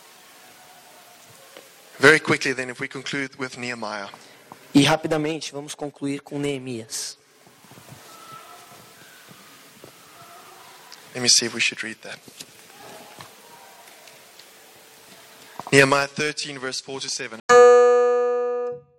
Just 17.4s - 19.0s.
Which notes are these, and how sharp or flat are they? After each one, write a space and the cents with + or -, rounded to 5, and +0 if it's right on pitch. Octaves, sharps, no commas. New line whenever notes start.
B3 -20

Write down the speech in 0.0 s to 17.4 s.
Very quickly, then, if we conclude with Nehemiah. E rapidamente vamos concluir com Neemias. Let me see if we should read that. Nehemiah 13, verse 4 to 7.